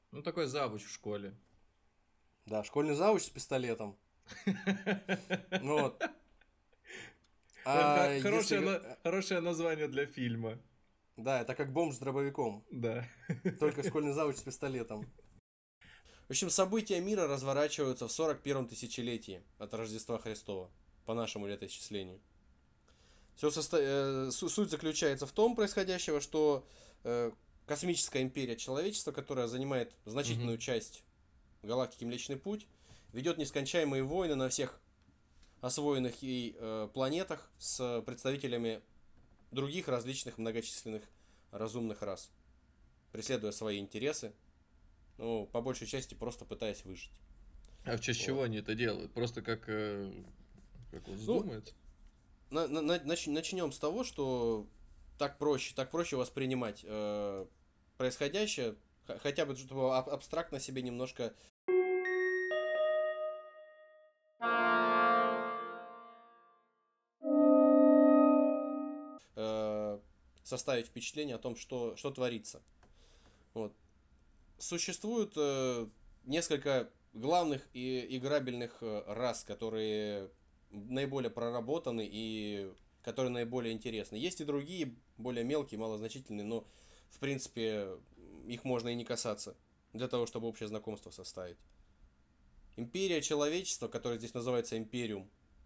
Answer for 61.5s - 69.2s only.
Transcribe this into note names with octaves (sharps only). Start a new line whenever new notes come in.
F#4
A#6
D#5
D#5
D3 F3 A3 A#3
C4 D4 D#5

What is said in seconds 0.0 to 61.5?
Ну, такой завуч в школе. Да, школьный завуч с пистолетом. Ну вот. А хорошее название для фильма. Да, это как бомж с дробовиком. Да. Только школьный завуч с пистолетом. В общем, события мира разворачиваются в 41-м тысячелетии от Рождества Христова, по нашему летоисчислению. Все суть заключается в том происходящего, что э, космическая империя человечества, которая занимает значительную Мгм. часть галактики Млечный Путь, ведет нескончаемые войны на всех освоенных ей э, планетах с представителями других различных многочисленных разумных рас, преследуя свои интересы, ну, по большей части просто пытаясь выжить. А в честь Вот. чего они это делают? Просто как, э, как на- на- нач- начнем с того, что так проще, так проще воспринимать э, происходящее, хотя бы чтобы аб- абстрактно себе немножко